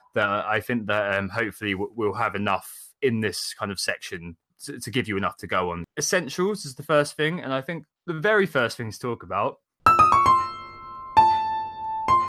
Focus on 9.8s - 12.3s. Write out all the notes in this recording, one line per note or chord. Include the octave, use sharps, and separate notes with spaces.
E6
D#6
C#6
C6
A5
C6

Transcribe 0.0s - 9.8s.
That I think that um, hopefully we'll have enough in this kind of section to, to give you enough to go on. Essentials is the first thing, and I think the very first thing to talk about